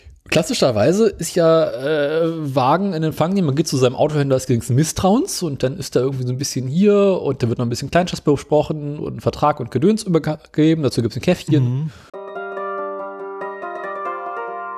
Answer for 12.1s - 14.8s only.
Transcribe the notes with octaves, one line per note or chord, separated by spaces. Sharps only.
G3 D#5
D#5
G3 F5
G3 D5 D#5
D4
G3
G3
G3 D#5
F4 D#5
D#5
G3 D5
D5
F4 C5
F4
A#4
G3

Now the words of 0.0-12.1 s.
Klassischerweise ist ja äh, Wagen in Empfang nehmen, man geht zu seinem Autohändler des geringsten Misstrauens und dann ist da irgendwie so ein bisschen hier und da wird noch ein bisschen Kleinschatz besprochen und ein Vertrag und Gedöns übergeben, dazu gibt es ein Käffchen,